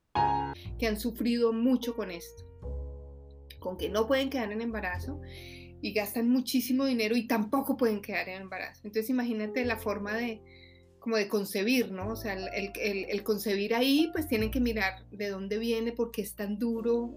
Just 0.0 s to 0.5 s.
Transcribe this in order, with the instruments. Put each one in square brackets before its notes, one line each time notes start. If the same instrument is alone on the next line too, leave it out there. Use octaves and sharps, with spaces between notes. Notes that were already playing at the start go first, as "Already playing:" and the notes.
[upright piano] C#2 G#5 A#5